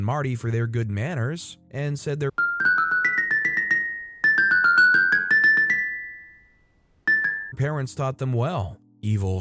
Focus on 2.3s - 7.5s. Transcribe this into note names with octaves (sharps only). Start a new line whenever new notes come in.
F6
G6
F#6
E6
F#6
B6
A#6
A6
B6
A#6
A#6
A6
G6
F#6
F6
F#6
G6
G#6
A6
A6
A6
B6
A6
G#6